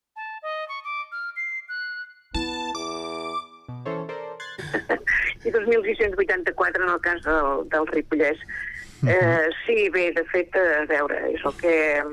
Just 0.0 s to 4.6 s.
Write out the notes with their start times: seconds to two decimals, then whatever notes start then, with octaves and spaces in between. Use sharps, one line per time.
0.16 A5
0.42 D#5
0.68 C#6
0.84 D6
1.12 F6
1.36 C7
1.69 F#6
2.34 B3 E4 A5
2.75 E2 D6
3.68 B2
3.85 E3 C#4 A4 C5 C#5
4.09 A4 A#4 C5 D5
4.40 C6 F#6 G#6 A6 C7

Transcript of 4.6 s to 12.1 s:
I 2.684 en el cas del, del Ripollès. Eh, sí, bé, de fet, a veure, és el que...